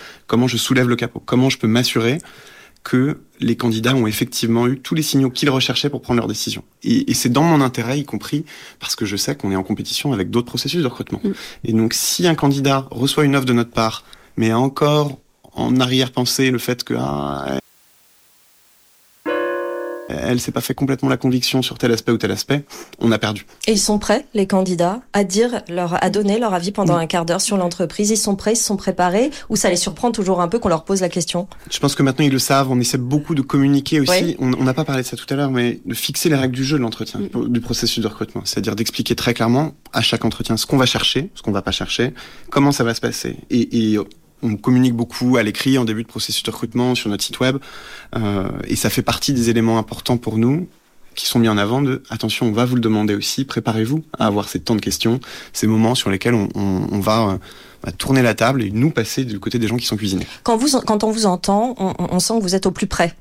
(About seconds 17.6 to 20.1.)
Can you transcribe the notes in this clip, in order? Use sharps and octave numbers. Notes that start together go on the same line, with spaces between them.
D#4 F4 B4 C#5 D5